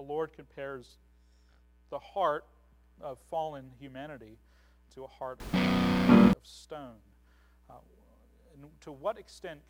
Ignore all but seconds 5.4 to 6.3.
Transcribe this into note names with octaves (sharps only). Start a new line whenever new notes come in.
F#2 B3
G2 A#2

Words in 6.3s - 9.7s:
of stone. Uh, and to what extent